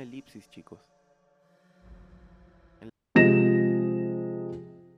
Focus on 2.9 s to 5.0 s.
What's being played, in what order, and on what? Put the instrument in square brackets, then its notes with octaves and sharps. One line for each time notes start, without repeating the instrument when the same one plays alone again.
[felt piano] C3 F3 G#3 D#5 A#6 E7